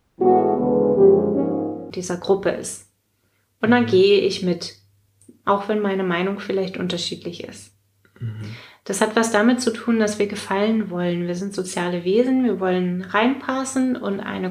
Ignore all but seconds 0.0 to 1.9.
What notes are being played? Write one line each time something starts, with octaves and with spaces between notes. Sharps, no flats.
A2 E3 G#3 B3 F#4
D2 C#3 E3 G#3 B3
F#2 D3 F3 G#3 G4
G#2 F3 A#3 C#4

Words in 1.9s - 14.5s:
dieser Gruppe ist. Und dann mhm. gehe ich mit, auch wenn meine Meinung vielleicht unterschiedlich ist. Mhm. Das hat was damit zu tun, dass wir gefallen wollen. Wir sind soziale Wesen, wir wollen reinpassen und eine